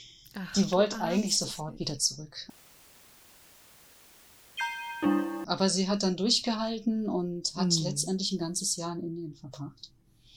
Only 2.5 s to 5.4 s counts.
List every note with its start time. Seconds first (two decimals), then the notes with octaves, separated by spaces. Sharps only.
4.57 A#5 G6 C7 D#7 G7
5.02 G3 D4 E4